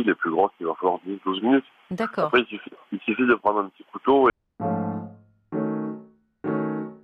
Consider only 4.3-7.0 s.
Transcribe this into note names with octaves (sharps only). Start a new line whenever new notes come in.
G#2 F3 A3 C#4 F4
D#3 F#3 A3 C#4
D#3 F#3 A3 C#4